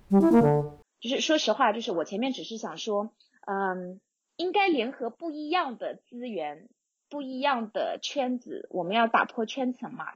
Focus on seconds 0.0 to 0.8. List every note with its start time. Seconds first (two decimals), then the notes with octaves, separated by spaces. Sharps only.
0.11 G3
0.21 E4
0.32 A#3
0.43 D3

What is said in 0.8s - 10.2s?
就是说实话，就是我前面只是想说，嗯，应该联合不一样的资源，不一样的圈子，我们要打破圈层嘛。